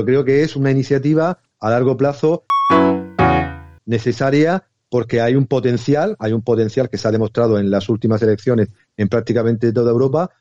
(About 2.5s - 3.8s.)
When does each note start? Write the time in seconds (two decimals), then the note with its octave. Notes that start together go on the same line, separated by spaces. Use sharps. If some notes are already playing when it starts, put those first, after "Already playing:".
Already playing: C#6
2.70 F#2 F#3 E4 B4
3.19 E2 C#3 E3 C#4 F#4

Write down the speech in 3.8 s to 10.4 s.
necesaria porque hay un potencial, hay un potencial que se ha demostrado en las últimas elecciones en prácticamente toda Europa,